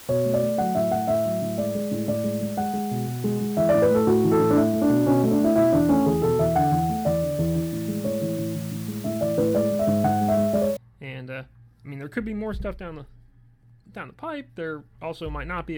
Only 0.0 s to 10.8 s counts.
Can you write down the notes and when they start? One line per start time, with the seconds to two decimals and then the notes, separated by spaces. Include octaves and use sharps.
0.08 B2 C#5
0.25 A3
0.34 D5
0.42 A3
0.58 F#3 F#5
0.75 A2 E5
0.91 A3 F#5
1.08 A2 E5
1.25 F#3
1.42 A2
1.58 G#3 D5
1.75 G#3
1.91 A2
2.08 A2 D5
2.24 G#3
2.41 G#3
2.57 G#3 F#5
2.73 G#3
2.91 B2
3.07 B2
3.24 G#3
3.40 G#3
3.57 E3 E5
3.69 A2 D5
3.82 B4
3.90 A3 A4
4.07 A2 F#4
4.24 E3
4.31 A4
4.40 A2
4.51 D4
4.56 A3 E4
4.73 A3
4.82 D4
4.89 B2
5.06 B2 C#4
5.23 A3
5.31 D4
5.39 A3 E4
5.56 B2 E4
5.72 E2 D4
5.89 A3 C#4
6.06 E2 G#4
6.22 B2 A4
6.39 E2 E5
6.55 D3 F#5
6.72 E2
6.89 A3
7.05 E2 D5
7.22 D3
7.39 E2
7.55 E3
7.72 A2
7.88 G#3
8.04 A2 C#5
8.21 E3
8.38 A2
8.55 E3
8.71 A2
8.88 G#3
9.04 A2 E5
9.21 E3 D5
9.38 A2 B4
9.54 G#3 D5
9.71 G#3
9.79 E5
9.87 G#2
10.04 G#2 F#5
10.21 G#3
10.28 E5
10.37 G#3
10.53 G#3 D5
10.62 C#5